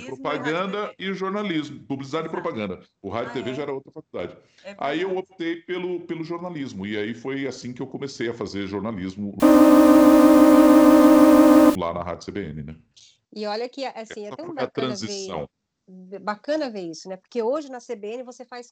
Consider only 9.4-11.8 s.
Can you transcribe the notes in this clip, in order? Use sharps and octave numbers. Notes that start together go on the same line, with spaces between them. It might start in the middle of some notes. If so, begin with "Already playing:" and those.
C4 D4 D#4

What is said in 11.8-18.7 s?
lá na Rádio CBN, né? E olha que assim, é tão bacana transição. ver, bacana ver isso, né? Porque hoje na CBN você faz